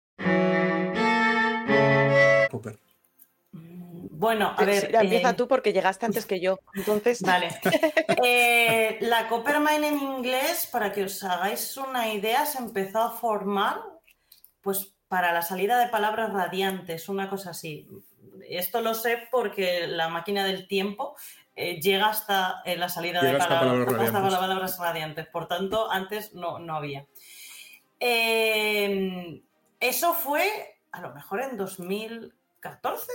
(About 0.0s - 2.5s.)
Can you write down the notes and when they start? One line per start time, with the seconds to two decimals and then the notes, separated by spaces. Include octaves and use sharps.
0.19 E3 F#3
0.94 A#3 A4
1.66 C#3 A3
2.08 C#5 E5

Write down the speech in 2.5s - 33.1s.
Copper? Bueno, a ver. empieza eh, tú porque llegaste antes que yo. Entonces. Vale. Eh, la Coppermine en inglés, para que os hagáis una idea, se empezó a formar pues para la salida de palabras radiantes, una cosa así. Esto lo sé porque la máquina del tiempo eh, llega hasta eh, la salida de palabras, radiantes. Por tanto, antes no, no había. Em, eso fue a lo mejor en 2014,